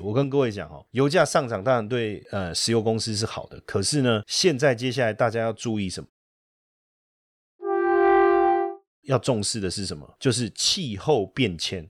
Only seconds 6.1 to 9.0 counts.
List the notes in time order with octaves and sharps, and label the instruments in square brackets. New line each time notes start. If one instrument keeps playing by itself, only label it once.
[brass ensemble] F4 G4